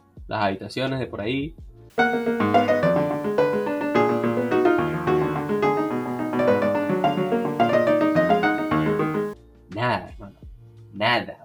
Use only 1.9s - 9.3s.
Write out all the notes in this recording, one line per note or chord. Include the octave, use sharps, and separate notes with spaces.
A#3 F#5
A#3
A#3
G#2
B3 F5
B3 D#5
F2 D5
D3
D3
G#3
D3 B4
G#3
D4
D4
A#2 G#4
A#2
A#2
B3
D#4 F#4
D#4 F4
D#2
F3
D#2 F#4
D3
D3
G#3
D3 G#4
D#4
B2
B2
D#4
B2
D5
G#2 B4
G#2 D5
D4
F#3
D3 F5
F#3
A#3
D3
A#2 F5
D5
A#2 D#5
D#4 D5
D#4
F2 D#5
G#3 F5
D#4 F#5
D#4
D#2
G#3
D#3
G#3